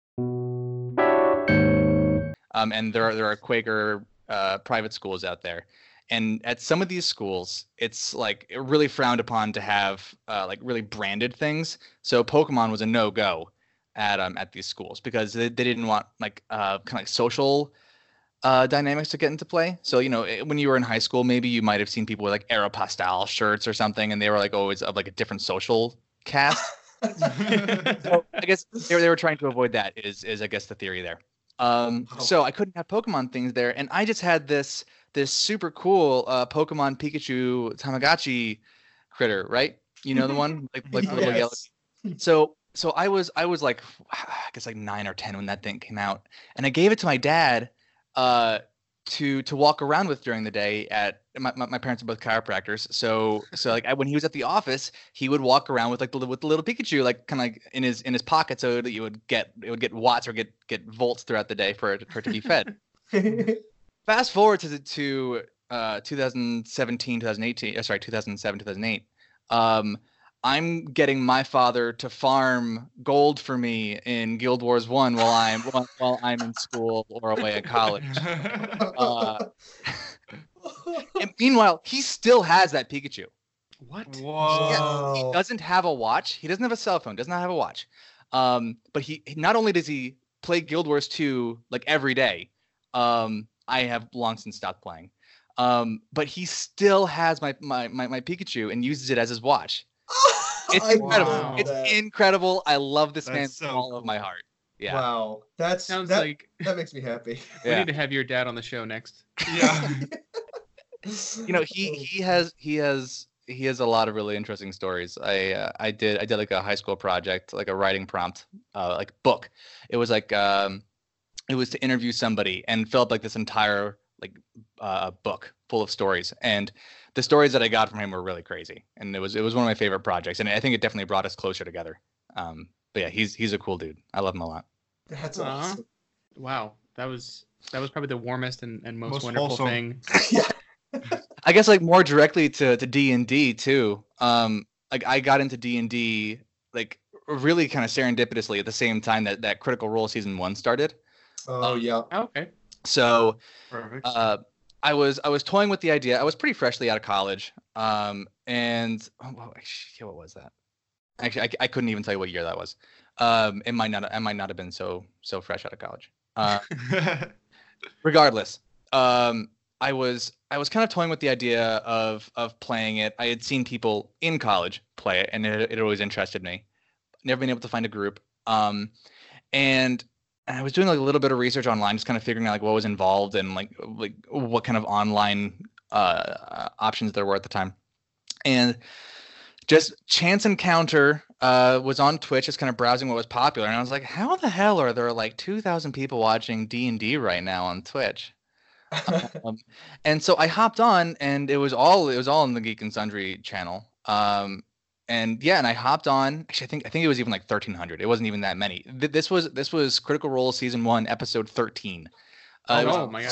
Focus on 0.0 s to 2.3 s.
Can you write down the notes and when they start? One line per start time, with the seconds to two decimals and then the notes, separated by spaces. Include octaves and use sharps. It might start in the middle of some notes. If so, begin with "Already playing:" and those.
0.18 B2
0.98 D4 E4 F#4 G4 C#5 E5
1.48 G#1 D#2 G#2 C#5 G6 C#7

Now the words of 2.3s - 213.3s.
um and there are there are quaker uh private schools out there and at some of these schools it's like really frowned upon to have uh, like really branded things so pokemon was a no-go at um at these schools because they, they didn't want like uh kind of like social uh, dynamics to get into play. So you know, eh, when you were in high school, maybe you might have seen people with like Aeropostale shirts or something, and they were like always of like a different social cast. so I guess they were, they were trying to avoid that. Is is I guess the theory there. Um, so I couldn't have Pokemon things there, and I just had this this super cool uh, Pokemon Pikachu Tamagotchi critter, right? You know the one, like like the little yellow. So so I was I was like I guess like nine or ten when that thing came out, and I gave it to my dad uh, to to walk around with during the day. At my, my, my parents are both chiropractors, so so like I, when he was at the office, he would walk around with like the with the little Pikachu like kind of like in his in his pocket, so that you would get it would get watts or get get volts throughout the day for it for it to be fed. Fast forward to the, to uh, 2017, 2018. Uh, sorry, 2007, 2008. Um, I'm getting my father to farm gold for me in Guild Wars One while I'm while, while I'm in school or away at college. Uh, and meanwhile, he still has that Pikachu. What? Whoa. Yeah, he doesn't have a watch. He doesn't have a cell phone. Does not have a watch. Um, but he not only does he play Guild Wars 2 like every day. Um, I have long since stopped playing. Um, but he still has my, my my my Pikachu and uses it as his watch. It's I incredible. love It's that. incredible. I love this That's man so with all of my heart. Yeah. Wow, that's Sounds that, like that makes me happy. we Yeah. need to have your dad on the show next. Yeah. you know he he has he has he has a lot of really interesting stories i uh, i did i did like a high school project like a writing prompt uh like book it was like um it was to interview somebody and fill up like this entire like uh book full of stories and the stories that i got from him were really crazy and it was it was one of my favorite projects and i think it definitely brought us closer together um but yeah he's he's a cool dude i love him a lot That's Aw. awesome. Wow, that was that was probably the warmest and, and most, Most wonderful wholesome. thing. yeah. I guess like more directly to to D and D too. Um, like I got into D and D like really kind of serendipitously at the same time that that Critical Role season one started. Oh yeah. Oh, okay. So Perfect. uh, I was I was toying with the idea. I was pretty freshly out of college, um, and oh, well, actually, what was that? Actually, I, I couldn't even tell you what year that was. Um, it might not I might not have been so so fresh out of college. Uh, regardless um i was i was kind of toying with the idea of of playing it i had seen people in college play it and it, it always interested me never been able to find a group um and i was doing like a little bit of research online just kind of figuring out like what was involved and like like what kind of online uh options there were at the time and just chance encounter uh, was on Twitch, just kind of browsing what was popular, and I was like, "How the hell are there like two thousand people watching D and D right now on Twitch?" um, and so I hopped on, and it was all it was all in the Geek and Sundry channel. Um, and yeah, and I hopped on. Actually, I think I think it was even like thirteen hundred. It wasn't even that many. Th- This was this was Critical Role season one, episode thirteen. Uh, it was Oh, my gosh.